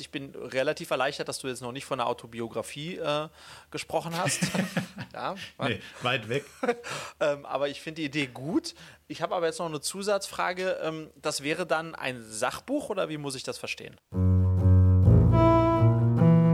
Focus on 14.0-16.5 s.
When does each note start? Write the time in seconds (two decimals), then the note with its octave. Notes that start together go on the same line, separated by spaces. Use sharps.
14.12 F#2
14.57 F#2
15.03 A#1 E2
15.35 E4
15.76 A#2
16.17 E3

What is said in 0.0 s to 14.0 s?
Ich bin relativ erleichtert, dass du jetzt noch nicht von einer Autobiografie äh, gesprochen hast. ja, nee, weit weg. ähm, aber ich finde die Idee gut. Ich habe aber jetzt noch eine Zusatzfrage. Ähm, das wäre dann ein Sachbuch oder wie muss ich das verstehen?